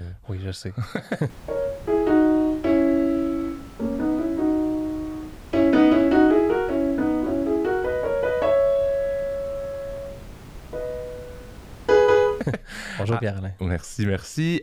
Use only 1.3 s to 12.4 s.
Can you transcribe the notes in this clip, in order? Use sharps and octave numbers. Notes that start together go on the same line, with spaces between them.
A#4 C#5
E4 G#4
D#4 F#4
C#4 E4
A#3 C#4
B3 D#4
C#4 E4
D#4 F#4
C#4 E4
B3 D#4
C#4 E4
D#4 F#4
E4 G#4
F#4 A#4
C#4 E4
B3 D#4
F#4
C#4 E4
E4 G#4
F#4 A#4
B4 D#5
A#4 C#5
B4 D#5
C#5 E5
B4 D#5
G#4 B4
G#4 B4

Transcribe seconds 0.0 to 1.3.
Oui, je sais.